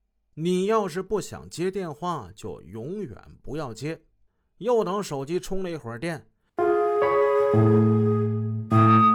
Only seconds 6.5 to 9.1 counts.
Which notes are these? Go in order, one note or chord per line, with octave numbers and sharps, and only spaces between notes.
F4 G#4
C#5 B5
A2
A2 D#6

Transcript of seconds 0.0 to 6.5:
你要是不想接电话，就永远不要接。又等手机充了一会儿电，